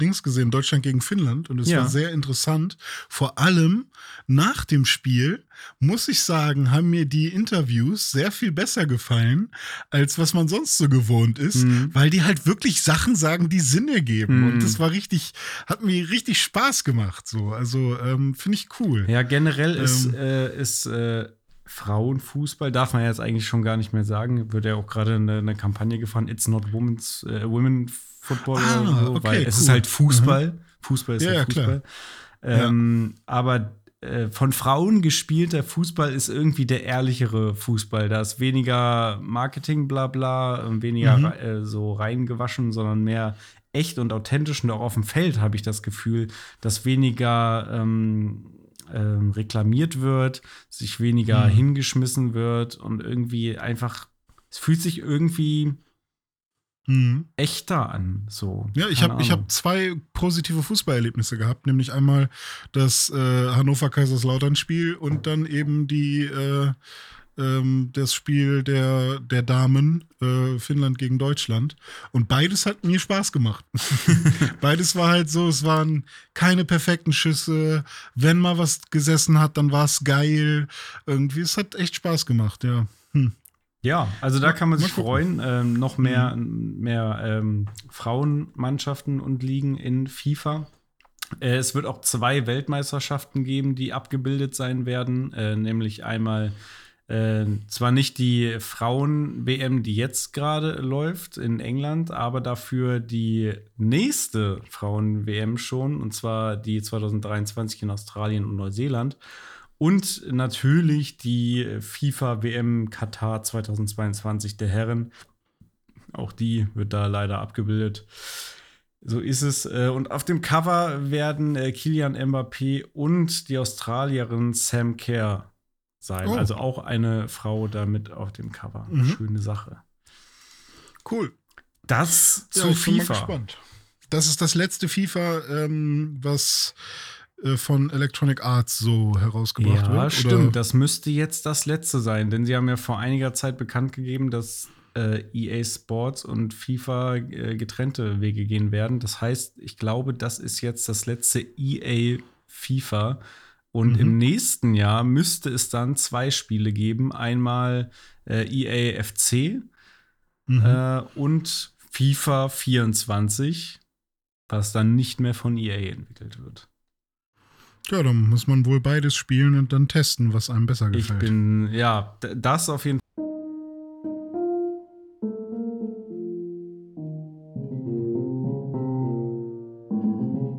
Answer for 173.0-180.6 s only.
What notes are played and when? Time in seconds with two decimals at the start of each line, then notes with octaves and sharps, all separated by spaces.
173.17 D#4
174.04 D#4
174.34 F4
175.22 A3
175.52 A#3
175.81 A3
176.10 F3
176.97 D#3
177.56 C#3
177.70 C3
177.86 A#2
177.99 A#2
178.15 C3
178.44 C#3
178.74 C3
179.02 A#2
179.91 A2
180.04 A2
180.19 C3
180.34 C#3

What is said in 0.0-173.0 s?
Dings gesehen, Deutschland gegen Finnland, und es Ja. war sehr interessant. Vor allem nach dem Spiel, muss ich sagen, haben mir die Interviews sehr viel besser gefallen, als was man sonst so gewohnt ist, Mhm. weil die halt wirklich Sachen sagen, die Sinn ergeben. Mhm. Und das war richtig, hat mir richtig Spaß gemacht. So, also ähm, finde ich cool. Ja, generell ist, Ähm. äh, ist äh, Frauenfußball, darf man jetzt eigentlich schon gar nicht mehr sagen. Wird ja auch gerade eine, eine Kampagne gefahren, It's not women's, äh, Women Football Ah, oder so, okay, weil es cool. ist halt Fußball. Fußball ist Ja, ja, ja, klar. Fußball. Ähm, Aber äh, von Frauen gespielter Fußball ist irgendwie der ehrlichere Fußball. Da ist weniger Marketing, bla bla, weniger Mhm. äh, so reingewaschen, sondern mehr echt und authentisch. Und auch auf dem Feld habe ich das Gefühl, dass weniger ähm, ähm, reklamiert wird, sich weniger Mhm. hingeschmissen wird und irgendwie einfach, es fühlt sich irgendwie Mhm. echter an. So. Ja, ich habe hab zwei positive Fußballerlebnisse gehabt, nämlich einmal das äh, Hannover-Kaiserslautern-Spiel und dann eben die äh, ähm, das Spiel der, der Damen äh, Finnland gegen Deutschland. Und beides hat mir Spaß gemacht. beides war halt so, es waren keine perfekten Schüsse. Wenn mal was gesessen hat, dann war es geil. Irgendwie, es hat echt Spaß gemacht, ja. Hm. Ja, also da kann man sich freuen. Ähm, noch mehr, mehr ähm, Frauenmannschaften und Ligen in FIFA. Äh, es wird auch zwei Weltmeisterschaften geben, die abgebildet sein werden. Äh, nämlich einmal äh, zwar nicht die Frauen-WM, die jetzt gerade läuft in England, aber dafür die nächste Frauen-WM schon, und zwar die 2023 in Australien und Neuseeland. Und natürlich die FIFA WM Katar 2022 der Herren. Auch die wird da leider abgebildet. So ist es. Äh, Und auf dem Cover werden äh, Kilian Mbappé und die Australierin Sam Kerr sein. Oh. Also auch eine Frau damit auf dem Cover. Mhm. Schöne Sache. Cool. Das Ja, zu ich bin mal FIFA. gespannt. Das ist das letzte FIFA, ähm, was äh, von Electronic Arts so herausgebracht Ja, wird. stimmt. Oder? Das müsste jetzt das letzte sein, denn sie haben ja vor einiger Zeit bekannt gegeben, dass äh, EA Sports und FIFA äh, getrennte Wege gehen werden. Das heißt, ich glaube, das ist jetzt das letzte EA FIFA. Und Mhm. im nächsten Jahr müsste es dann zwei Spiele geben. Einmal äh, EA FC Mhm. äh, und FIFA 24, was dann nicht mehr von EA entwickelt wird. Ja, dann muss man wohl beides spielen und dann testen, was einem besser Ich gefällt. bin, ja, das auf jeden